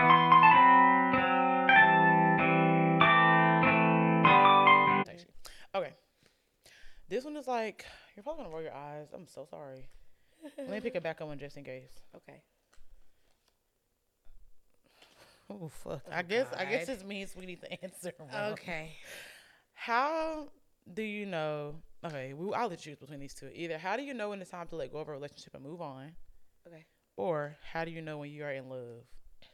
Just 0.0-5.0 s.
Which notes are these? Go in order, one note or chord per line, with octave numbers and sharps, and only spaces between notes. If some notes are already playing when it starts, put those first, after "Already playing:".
Already playing: E3 B3
C6
C6
A5
F#3 C4 B5
F#3 C4
G5
E3 G3 C4 A5
E3 G3 C4
E3 A3 C4 D6
E3 A3 C4
D3 G3 B3 C6
D6
C6
D3 G3 B3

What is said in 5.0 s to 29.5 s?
Type Mhm. shit. Okay. This one is like you're probably gonna roll your eyes. I'm so sorry. Let me pick it back up one just in case. Okay. Oh fuck. I guess I guess this means we need to answer. wrong. Okay. How do you know? Okay, we, I'll let you choose between these two. Either how do you know when it's time to let go of a relationship and move on, Okay. or how do you know when you are in love?